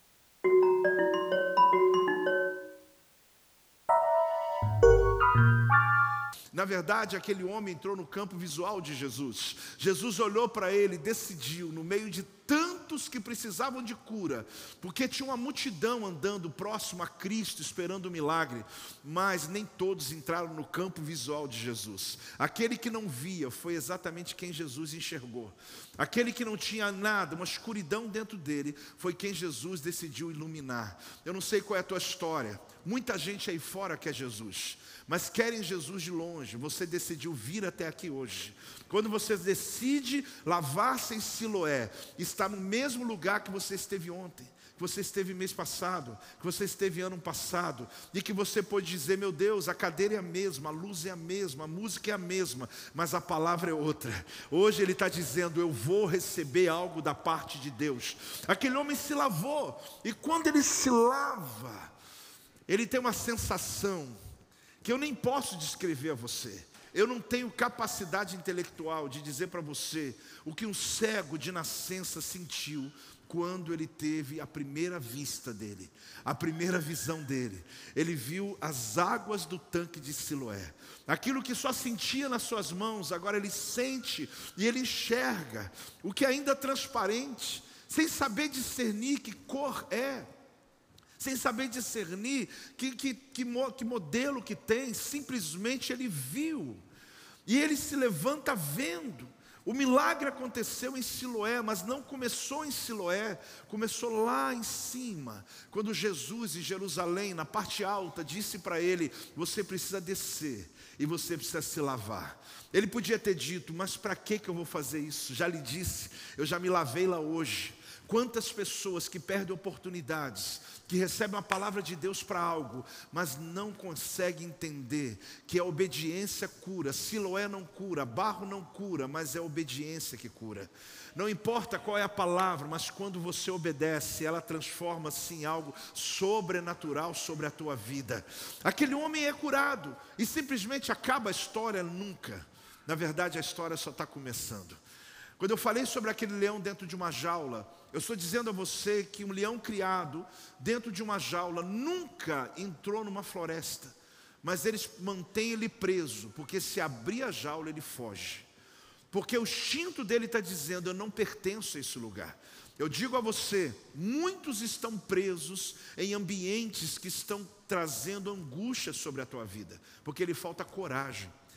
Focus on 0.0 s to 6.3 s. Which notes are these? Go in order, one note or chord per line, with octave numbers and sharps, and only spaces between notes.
F#4
A#5
D5
E4
C6
C#5
B5
F#4
C6
D#4
C#5
D5 E5 F#5 A#5 B5
G#2
G1 G4 A#4 C#6 F#6
B5 C#6 D#6 F6
A#2 G6
G#5 C#6 D6 F6 A6